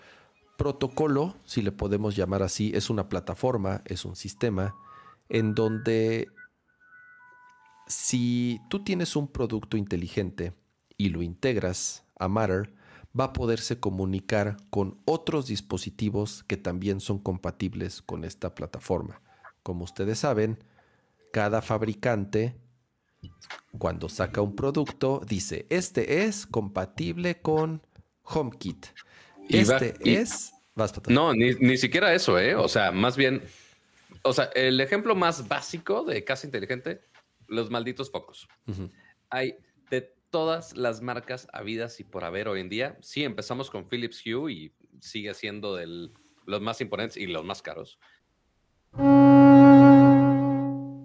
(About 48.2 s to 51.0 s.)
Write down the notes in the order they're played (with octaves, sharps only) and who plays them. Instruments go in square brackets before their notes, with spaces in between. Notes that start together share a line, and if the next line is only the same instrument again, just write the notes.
[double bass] C3 C#4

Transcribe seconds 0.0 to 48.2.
protocolo, si le podemos llamar así, es una plataforma, es un sistema en donde si tú tienes un producto inteligente y lo integras a Matter, va a poderse comunicar con otros dispositivos que también son compatibles con esta plataforma. Como ustedes saben, cada fabricante cuando saca un producto dice, este es compatible con HomeKit. Este es... no, ni, siquiera eso, ¿eh? O sea, más bien... O sea, el ejemplo más básico de casa inteligente, los malditos focos. Hay todas las marcas habidas y por haber hoy en día. Sí, empezamos con Philips Hue y sigue siendo de los más imponentes y los más caros.